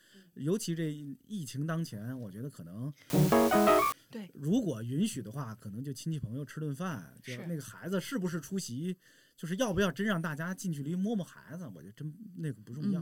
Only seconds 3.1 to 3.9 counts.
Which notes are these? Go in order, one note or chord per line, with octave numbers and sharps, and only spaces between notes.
D3 D#3 F#3
A#3 E4 G#4 C#5
G#3 E4 D#5 F#5
D#4 F#4 G#4 D#5 E5
C#6 D6